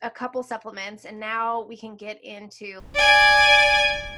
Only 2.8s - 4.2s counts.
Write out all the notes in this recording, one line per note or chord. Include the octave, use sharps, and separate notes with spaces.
D5 G#5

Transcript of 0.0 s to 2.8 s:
a couple supplements, and now we can get into